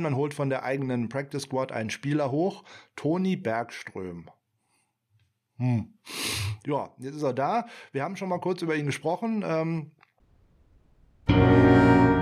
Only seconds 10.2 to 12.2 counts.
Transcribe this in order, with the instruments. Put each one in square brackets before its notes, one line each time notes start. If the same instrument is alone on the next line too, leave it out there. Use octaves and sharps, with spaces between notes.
[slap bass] A#1 F3 D4 [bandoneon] F#2 [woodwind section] B2 [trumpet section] F#4 G4 A#4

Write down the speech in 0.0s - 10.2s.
Man holt von der eigenen Practice Squad einen Spieler hoch, Toni Bergström. Hm. Ja, jetzt ist er da. Wir haben schon mal kurz über ihn gesprochen. Ähm,